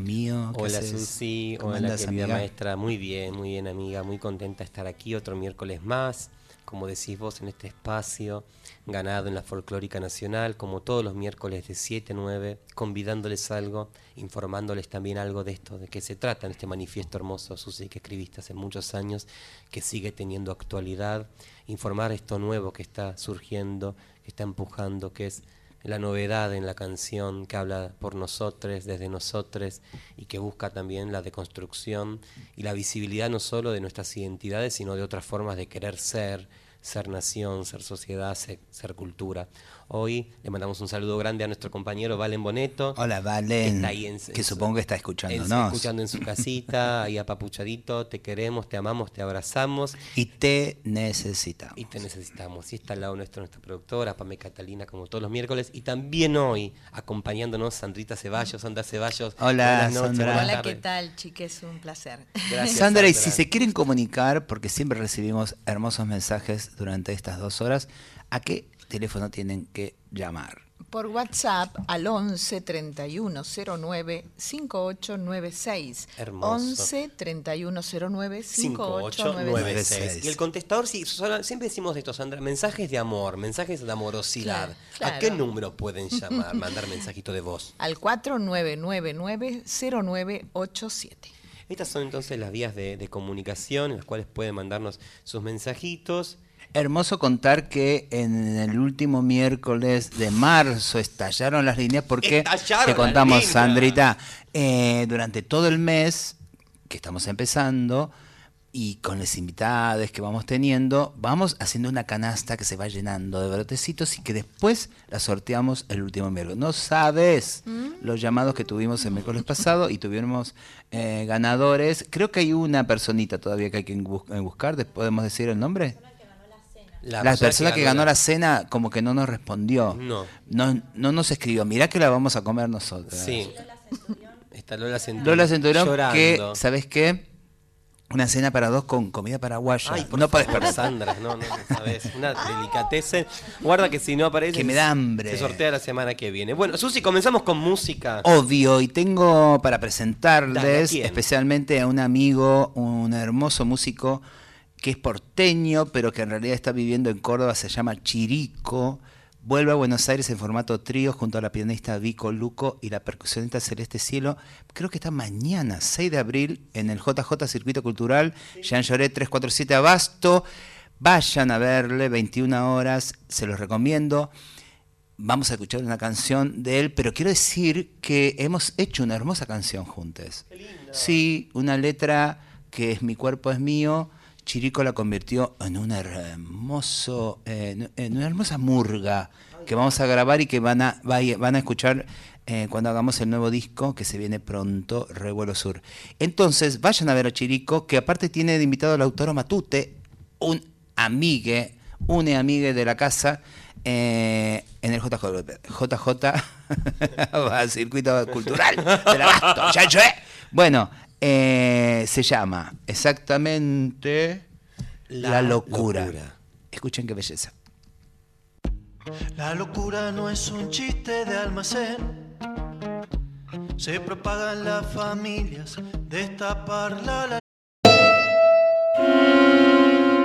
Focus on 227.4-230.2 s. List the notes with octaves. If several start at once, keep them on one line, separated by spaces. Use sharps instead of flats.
E5
C4 C#4 F4